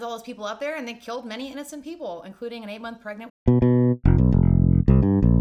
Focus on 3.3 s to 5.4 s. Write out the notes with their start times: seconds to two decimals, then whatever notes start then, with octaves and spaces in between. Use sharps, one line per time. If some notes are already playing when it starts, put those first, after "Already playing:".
3.48 B2
3.62 B2
4.05 F1
4.18 B1
4.32 F1
4.88 C2
5.02 G2
5.22 A#1